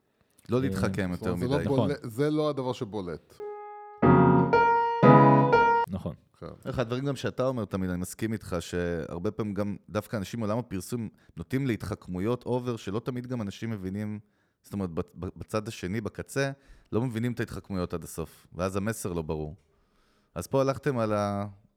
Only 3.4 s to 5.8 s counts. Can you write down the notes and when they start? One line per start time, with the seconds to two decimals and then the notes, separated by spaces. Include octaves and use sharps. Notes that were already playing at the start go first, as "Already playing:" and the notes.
Already playing: G#4
4.02 F2 C#3 F#3 A#3
4.53 A#4
5.03 C#3 E3 G#3 B3 B4
5.53 A#4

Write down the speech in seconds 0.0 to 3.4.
לא להתחכם יותר זה מדי. לא בולט, זה לא הדבר שבולט.